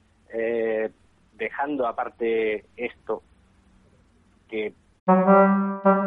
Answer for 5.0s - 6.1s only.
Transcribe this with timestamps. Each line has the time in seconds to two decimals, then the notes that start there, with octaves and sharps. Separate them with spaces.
5.08 F#3
5.24 G3
5.85 G3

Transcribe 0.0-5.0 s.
eh, dejando aparte esto, que